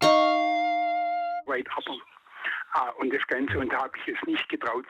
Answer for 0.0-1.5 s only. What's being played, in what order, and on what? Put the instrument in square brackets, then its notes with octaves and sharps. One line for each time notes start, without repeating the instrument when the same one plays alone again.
[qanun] D#4 C#6 [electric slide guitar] F5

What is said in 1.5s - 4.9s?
weiter. Aber, ah, und das Ganze, und da habe ich es nicht getraut